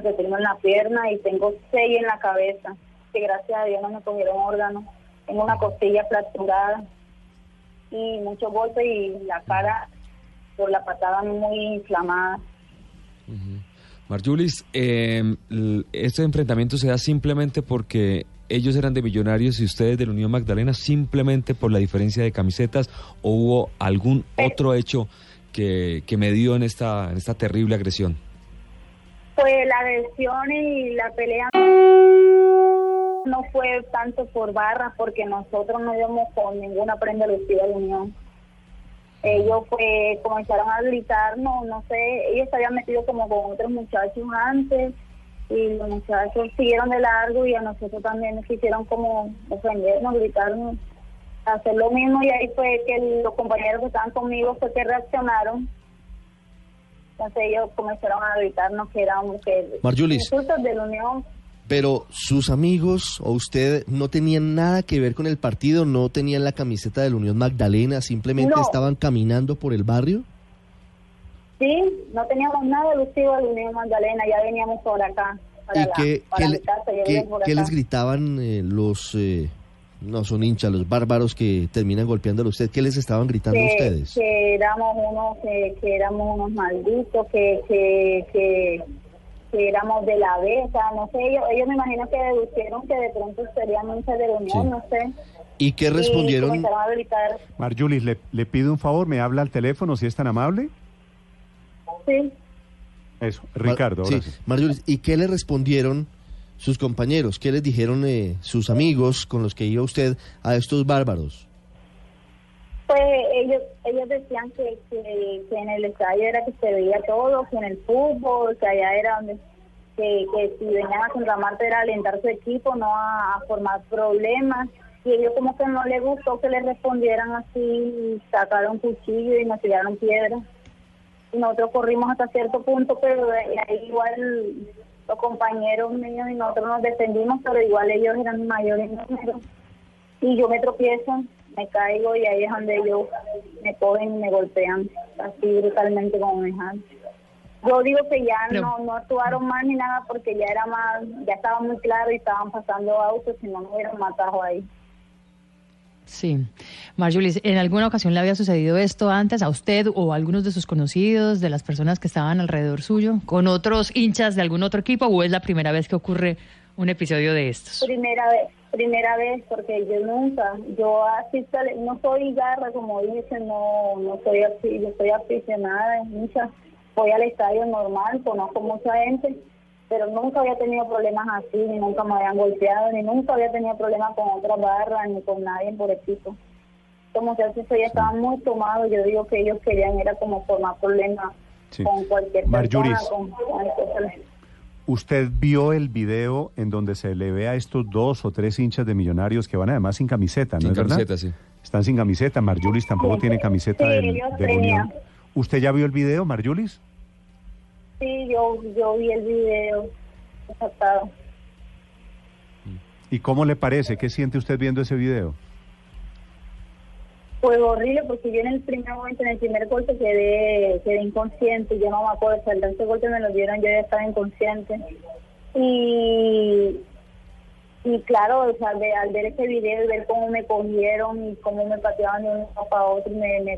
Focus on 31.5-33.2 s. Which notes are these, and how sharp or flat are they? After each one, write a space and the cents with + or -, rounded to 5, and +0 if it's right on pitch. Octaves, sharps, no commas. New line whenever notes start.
F#4 +30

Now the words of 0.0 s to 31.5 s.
que tengo en la pierna y tengo seis en la cabeza, que gracias a Dios no me cogieron órganos. Tengo una costilla fracturada y muchos golpes y la cara por la patada muy inflamada. Marjulis, eh, l- este enfrentamiento se da simplemente porque ellos eran de millonarios y ustedes de la Unión Magdalena, simplemente por la diferencia de camisetas, o hubo algún otro hecho que, que medió en esta, en esta terrible agresión. Pues la agresión y la pelea